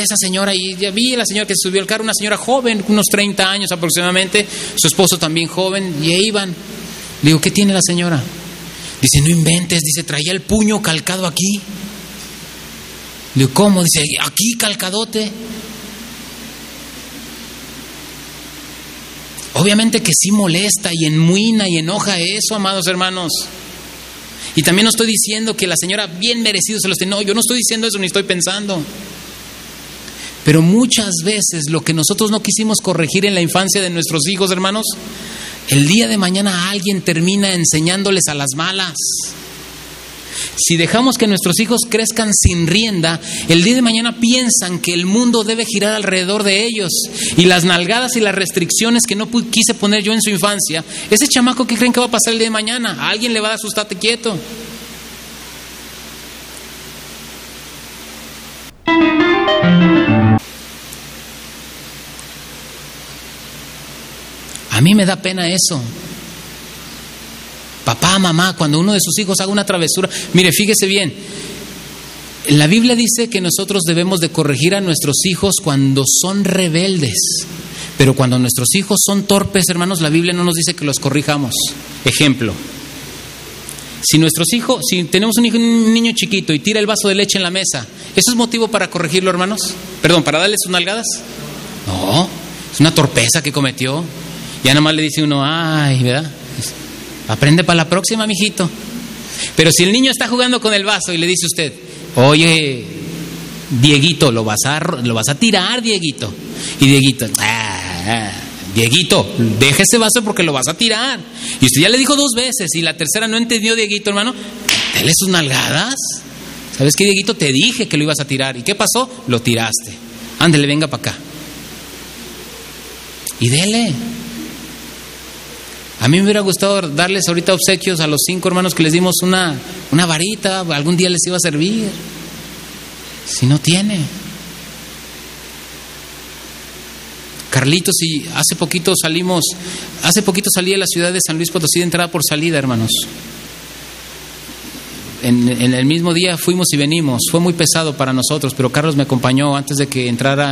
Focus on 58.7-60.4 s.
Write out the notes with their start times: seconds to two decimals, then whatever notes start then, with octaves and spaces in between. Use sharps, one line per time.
58.88 E4
59.01 D#4
59.20 F4
59.33 G4
59.48 D#5
59.63 F3
59.81 E4
59.96 D4
60.08 A2
60.22 A2